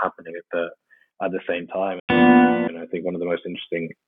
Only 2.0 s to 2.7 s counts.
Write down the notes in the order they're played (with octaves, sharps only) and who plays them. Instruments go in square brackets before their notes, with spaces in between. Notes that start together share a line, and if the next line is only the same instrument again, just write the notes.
[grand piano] F3 A#3 D4 F4 [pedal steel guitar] B3